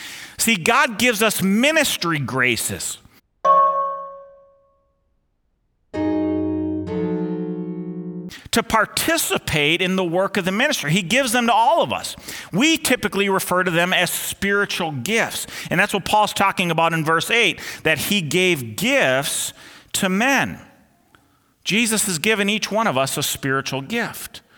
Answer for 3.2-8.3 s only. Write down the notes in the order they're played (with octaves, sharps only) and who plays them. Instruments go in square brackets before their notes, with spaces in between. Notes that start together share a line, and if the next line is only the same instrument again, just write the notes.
[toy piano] C#5 D#5 C#6
[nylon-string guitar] F#2 D#4 F#4 G#4 D#5
F3 F#3 D#4 A4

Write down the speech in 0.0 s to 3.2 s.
See, God gives us ministry graces